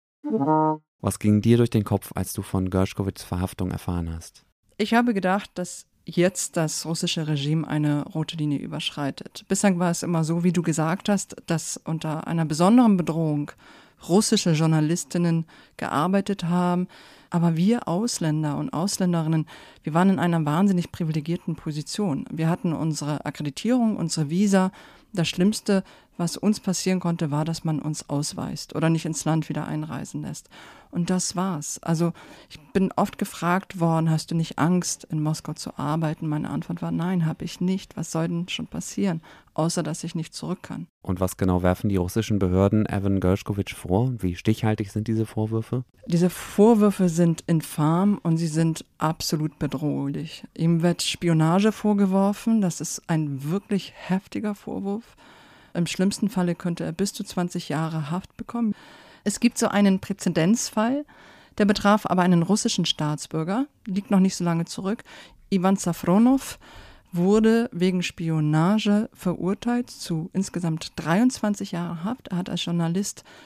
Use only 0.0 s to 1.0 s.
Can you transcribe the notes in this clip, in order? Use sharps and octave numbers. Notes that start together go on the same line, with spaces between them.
D4
A3
C#3
D#3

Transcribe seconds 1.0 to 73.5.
Was ging dir durch den Kopf, als du von Gershkovits Verhaftung erfahren hast? Ich habe gedacht, dass jetzt das russische Regime eine rote Linie überschreitet. Bislang war es immer so, wie du gesagt hast, dass unter einer besonderen Bedrohung russische Journalistinnen gearbeitet haben, aber wir Ausländer und Ausländerinnen, wir waren in einer wahnsinnig privilegierten Position. Wir hatten unsere Akkreditierung, unsere Visa. Das Schlimmste, was uns passieren konnte, war, dass man uns ausweist oder nicht ins Land wieder einreisen lässt. Und das war's. Also ich bin oft gefragt worden, hast du nicht Angst, in Moskau zu arbeiten? Meine Antwort war, nein, habe ich nicht. Was soll denn schon passieren? Außer, dass ich nicht zurück kann. Und was genau werfen die russischen Behörden Evan Gershkovich vor? Wie stichhaltig sind diese Vorwürfe? Diese Vorwürfe sind infam und sie sind absolut bedrohlich. Ihm wird Spionage vorgeworfen. Das ist ein wirklich heftiger Vorwurf. Im schlimmsten Falle könnte er bis zu 20 Jahre Haft bekommen. Es gibt so einen Präzedenzfall, der betraf aber einen russischen Staatsbürger, liegt noch nicht so lange zurück. Ivan Safronov wurde wegen Spionage verurteilt zu insgesamt 23 Jahren Haft. Er hat als Journalist